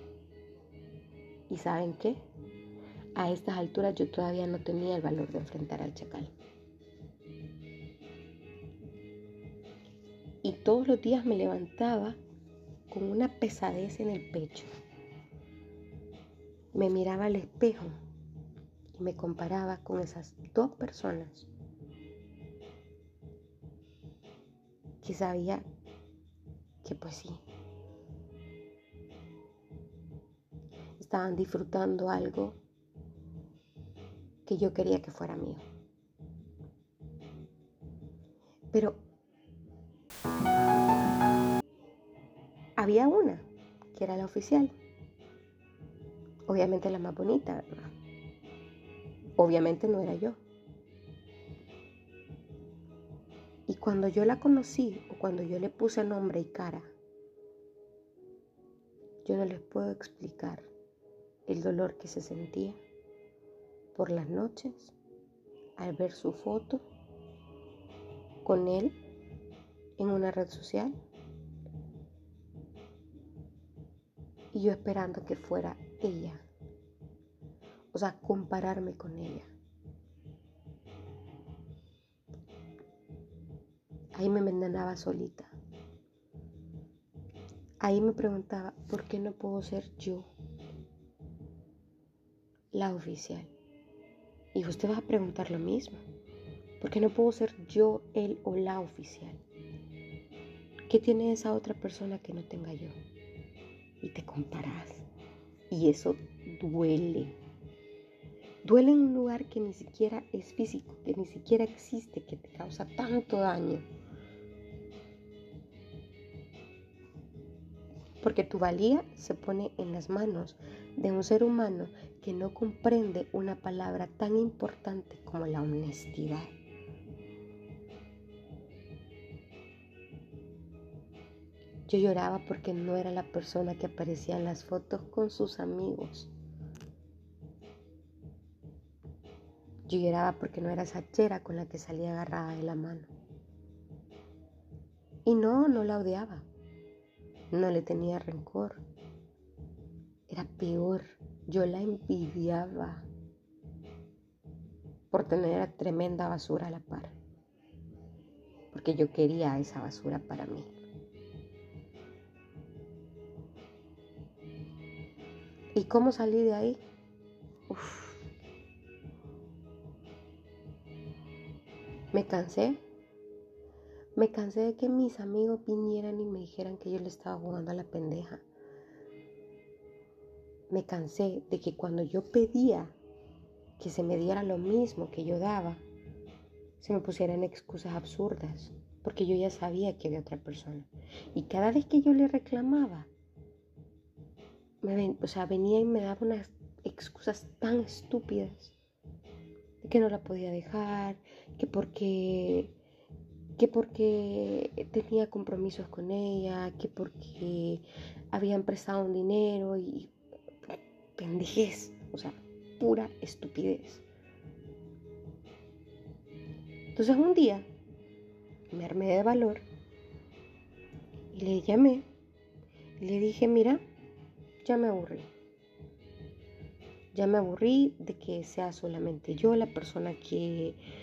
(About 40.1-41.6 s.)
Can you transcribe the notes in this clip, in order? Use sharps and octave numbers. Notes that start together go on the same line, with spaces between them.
E2
F#3
F#5
B2
G#5
E2
E2 A5
F#3
B2 G#5